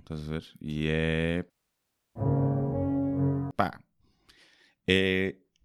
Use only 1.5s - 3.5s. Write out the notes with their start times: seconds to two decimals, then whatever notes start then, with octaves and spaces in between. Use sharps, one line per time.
2.17 G#1 C#3 A#3
2.66 F#1 C#4
3.12 F#2 C#3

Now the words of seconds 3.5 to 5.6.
pá. É.